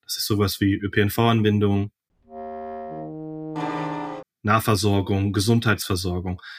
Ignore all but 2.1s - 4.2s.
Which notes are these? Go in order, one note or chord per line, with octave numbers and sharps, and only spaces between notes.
D#2
D#3
D#2 G#2 C3 D4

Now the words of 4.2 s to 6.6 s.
Nahversorgung, Gesundheitsversorgung.